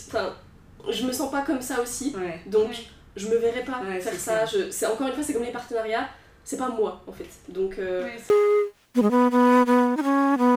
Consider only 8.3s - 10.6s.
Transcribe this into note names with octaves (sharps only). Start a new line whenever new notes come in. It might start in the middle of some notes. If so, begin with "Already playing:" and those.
Already playing: G#4
B3
G#3
B3
B3
B3
D#4
C#4
B3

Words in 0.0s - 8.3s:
Enfin, je me sens pas comme ça aussi. Ouais. Donc Ouais. je me verrais pas Ouais, faire c'est ça. Je... C'est encore une fois, c'est comme les partenariats. C'est pas moi en fait. Donc euh,